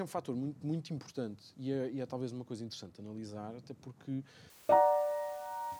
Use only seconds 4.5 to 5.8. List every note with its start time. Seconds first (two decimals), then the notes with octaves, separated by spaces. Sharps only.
4.69 D5 F#5 A#5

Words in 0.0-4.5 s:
um fator muito, muito importante e é, e é talvez uma coisa interessante analisar, até porque.